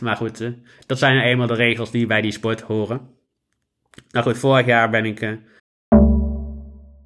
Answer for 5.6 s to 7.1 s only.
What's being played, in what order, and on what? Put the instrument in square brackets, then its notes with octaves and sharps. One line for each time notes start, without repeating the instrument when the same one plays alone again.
[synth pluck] C#2 G3 A3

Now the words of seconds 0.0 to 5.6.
Maar goed, uh, dat zijn nou eenmaal de regels die bij die sport horen. Nou goed, vorig jaar ben ik uh,